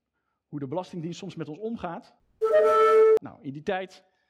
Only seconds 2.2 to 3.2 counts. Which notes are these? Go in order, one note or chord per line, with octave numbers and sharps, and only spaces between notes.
A4
D#5
A4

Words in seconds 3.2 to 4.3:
Nou, in die tijd